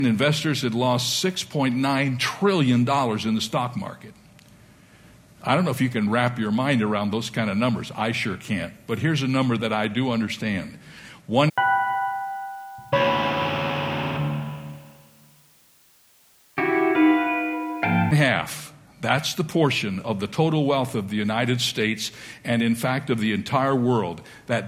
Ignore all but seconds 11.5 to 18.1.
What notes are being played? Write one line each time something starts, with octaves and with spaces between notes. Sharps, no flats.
G5 B5 F#6
D2 E3 C#5 B5
E4 F#4 G4
D#4 B4 F5
G#2 F3 A#3 F5 G5 A5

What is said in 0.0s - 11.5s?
investors had lost $6.9 trillion in the stock market. I don't know if you can wrap your mind around those kind of numbers. I sure can't. But here's a number that I do understand One